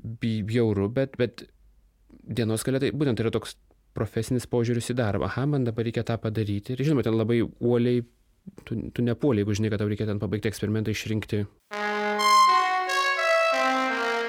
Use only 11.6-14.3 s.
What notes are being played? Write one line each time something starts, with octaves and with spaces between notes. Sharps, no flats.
G#3
C6
F#4
C#5
E5
C4
A#3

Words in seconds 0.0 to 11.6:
bjauru, bet, bet dienos gale tai būtent yra toks profesinis požiūris į darbą. Aha, man dabar reikia tą padaryti. Ir žinoma, ten labai uoliai, tu, tu nepuoliai, jeigu žinai, kad tau reikia ten pabaigti eksperimentą, išrinkti